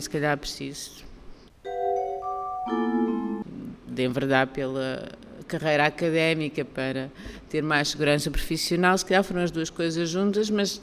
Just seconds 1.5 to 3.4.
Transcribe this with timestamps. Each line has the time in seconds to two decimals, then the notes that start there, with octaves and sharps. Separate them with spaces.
1.65 G4 B4 F5 F#5
1.96 C#5 F#5
2.22 F#5 D6
2.66 A#3 B3 E4 F4 A4 G#5
3.06 G#3 A3 C4 E4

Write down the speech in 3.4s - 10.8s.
de enverdar pela carreira académica para ter mais segurança profissional, se calhar foram as duas coisas juntas, mas